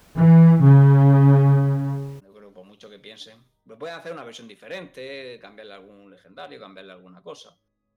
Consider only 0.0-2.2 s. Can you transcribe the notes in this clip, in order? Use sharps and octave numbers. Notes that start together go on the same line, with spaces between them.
E3
C#3